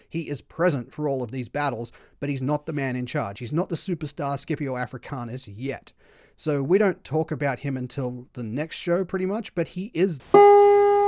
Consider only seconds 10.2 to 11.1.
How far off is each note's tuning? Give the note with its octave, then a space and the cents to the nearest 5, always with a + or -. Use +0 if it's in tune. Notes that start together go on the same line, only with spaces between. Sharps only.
G#4 -35